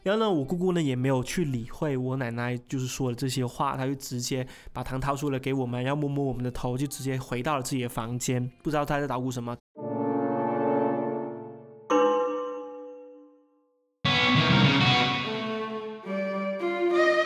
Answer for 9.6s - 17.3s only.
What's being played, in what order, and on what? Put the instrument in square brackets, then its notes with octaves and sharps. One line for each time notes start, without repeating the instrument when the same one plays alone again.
[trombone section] A#2 C#3 A3 C#4 D4 A4
[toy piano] D4 B4 C6 D6
[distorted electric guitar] B3 C#5
D#3 E3
C2 A#4
C#3
B3 F#4
[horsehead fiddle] A3
G3 D5
F4
D#5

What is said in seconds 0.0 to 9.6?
然后呢，我姑姑呢也没有去理会我奶奶，就是说的这些话，他就直接把糖掏出来给我们，然后摸摸我们的头，就直接回到了自己的房间，不知道他在捣鼓什么。